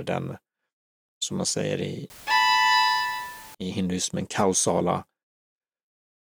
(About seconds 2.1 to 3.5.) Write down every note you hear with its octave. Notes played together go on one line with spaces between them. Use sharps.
A5 B5